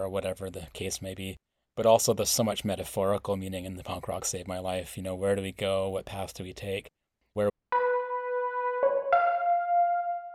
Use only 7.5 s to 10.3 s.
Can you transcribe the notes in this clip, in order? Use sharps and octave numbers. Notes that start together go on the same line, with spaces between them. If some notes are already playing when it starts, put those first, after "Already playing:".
B4
C#5
F5